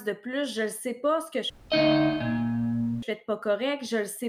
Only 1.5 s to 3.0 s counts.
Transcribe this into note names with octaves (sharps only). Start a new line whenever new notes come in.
D2 D#4 D#5
A#2